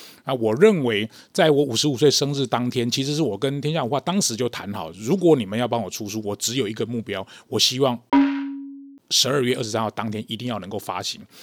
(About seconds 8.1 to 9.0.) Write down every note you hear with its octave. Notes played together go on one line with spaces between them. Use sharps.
C#4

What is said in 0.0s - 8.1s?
啊，我认为在我五十五岁生日当天，其实是我跟天下文化当时就谈好，如果你们要帮我出书，我只有一个目标，我希望。